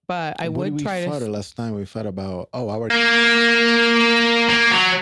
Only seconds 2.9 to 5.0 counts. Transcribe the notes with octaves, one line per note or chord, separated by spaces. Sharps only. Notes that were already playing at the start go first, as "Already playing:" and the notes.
Already playing: A#3
A#3
F#3